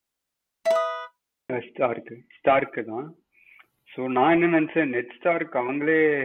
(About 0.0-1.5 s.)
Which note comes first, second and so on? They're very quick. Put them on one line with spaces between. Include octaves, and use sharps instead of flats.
E5 B4 D#6